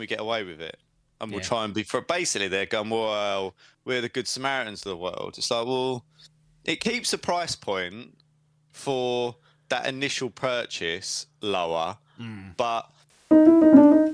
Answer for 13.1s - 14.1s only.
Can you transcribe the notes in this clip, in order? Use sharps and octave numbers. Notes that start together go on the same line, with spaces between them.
D#4
E4
D#4
C#4
D4
D#4